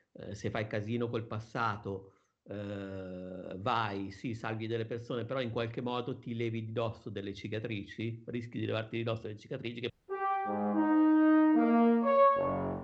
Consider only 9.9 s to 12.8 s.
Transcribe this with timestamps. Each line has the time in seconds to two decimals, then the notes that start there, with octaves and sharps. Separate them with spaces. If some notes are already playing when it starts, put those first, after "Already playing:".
10.10 G4
10.45 G#2
10.74 D#4
11.55 A#3
12.03 C#5
12.37 F#1